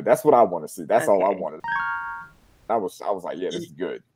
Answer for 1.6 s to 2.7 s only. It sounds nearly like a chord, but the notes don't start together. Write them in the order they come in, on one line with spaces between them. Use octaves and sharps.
A#5 G6 G#6 C#6 F6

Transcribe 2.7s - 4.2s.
I was. I was like, yeah, this is good.